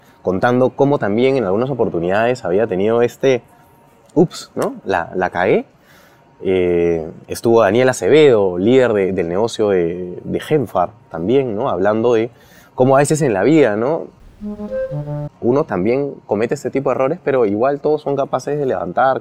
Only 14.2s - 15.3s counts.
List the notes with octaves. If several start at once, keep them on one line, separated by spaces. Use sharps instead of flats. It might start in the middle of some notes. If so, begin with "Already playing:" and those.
G#3
G#3
C5
D3
D3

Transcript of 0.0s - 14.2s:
contando cómo también en algunas oportunidades había tenido este, ups, ¿no? La, la cagué. Eh, estuvo Daniel Acevedo, líder de- del negocio de, Genfar, también, ¿no? Hablando de cómo a veces en la vida, ¿no?